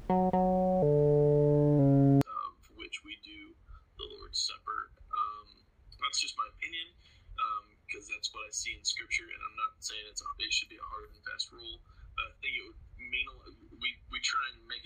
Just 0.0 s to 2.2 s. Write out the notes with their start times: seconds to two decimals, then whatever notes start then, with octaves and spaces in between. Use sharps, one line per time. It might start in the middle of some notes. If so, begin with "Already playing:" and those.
0.10 F#3
0.33 F#3
0.82 D3
1.79 C#3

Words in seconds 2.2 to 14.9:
of which we do the Lord's Supper. Um, that's just my opinion because that's what I see in Scripture, and I'm not saying it's a, it should be a hard and fast rule. But I think it would mean a lot, we we try and make